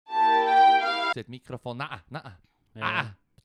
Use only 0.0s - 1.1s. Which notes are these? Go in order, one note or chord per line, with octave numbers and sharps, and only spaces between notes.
A#3 E4 G4 A5
G5
E4 G4 F5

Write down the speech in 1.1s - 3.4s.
das Mikrofon «Nein, nein, Ja, Ah! Mit